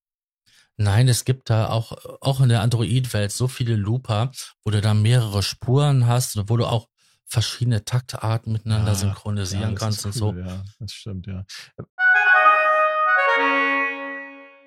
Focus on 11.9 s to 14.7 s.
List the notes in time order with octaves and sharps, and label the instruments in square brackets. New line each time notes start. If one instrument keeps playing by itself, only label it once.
[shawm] F#5
G#5
F#5
D#5
D#5
F#5
C#5
A#4
C#4